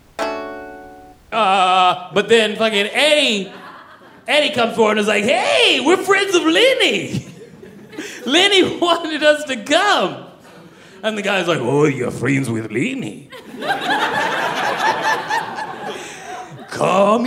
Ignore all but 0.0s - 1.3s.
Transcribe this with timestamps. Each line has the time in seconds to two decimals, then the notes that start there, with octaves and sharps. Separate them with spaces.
0.19 A3 C#4 D4 F#4